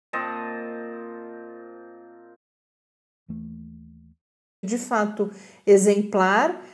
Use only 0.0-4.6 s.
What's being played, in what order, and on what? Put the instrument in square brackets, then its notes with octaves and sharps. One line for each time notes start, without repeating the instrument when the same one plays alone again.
[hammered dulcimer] A#2 C4 D#5 A5
[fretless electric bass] D#2 E3 A3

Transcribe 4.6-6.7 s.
de fato exemplar.